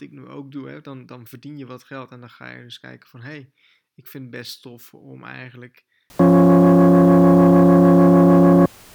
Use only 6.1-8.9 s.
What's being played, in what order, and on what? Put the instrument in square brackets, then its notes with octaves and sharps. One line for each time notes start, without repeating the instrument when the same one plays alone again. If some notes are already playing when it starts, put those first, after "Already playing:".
[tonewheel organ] F3 C#4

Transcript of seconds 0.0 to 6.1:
ik nu ook doe, hè, dan, dan verdien je wat geld en dan ga je dus kijken van hé, hey, ik vind het best tof om eigenlijk